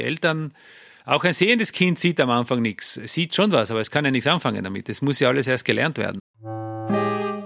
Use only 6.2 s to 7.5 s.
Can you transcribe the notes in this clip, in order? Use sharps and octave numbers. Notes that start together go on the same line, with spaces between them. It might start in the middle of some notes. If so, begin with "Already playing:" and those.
A2
G#3 G4 G#4 D#5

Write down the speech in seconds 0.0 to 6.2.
Eltern, auch ein sehendes Kind sieht am Anfang nichts, sieht schon was, aber es kann ja nichts anfangen damit. Es muss ja alles erst gelernt werden.